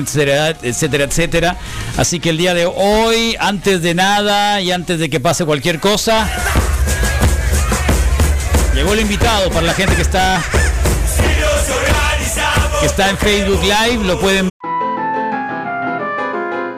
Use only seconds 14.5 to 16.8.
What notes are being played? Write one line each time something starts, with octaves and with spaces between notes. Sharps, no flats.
E3 B5
A3 C4
E3 A5
A3 C4
C2 G#5
C3 E3
C2 F5
C3 E3
G#3 D5
C4 G#4 B4
G#3 F4
C4 G#4 B4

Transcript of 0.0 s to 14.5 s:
etcétera, etcétera, etcétera. Así que el día de hoy, antes de nada y antes de que pase cualquier cosa, llegó el invitado para la gente que está que está en Facebook Live, lo pueden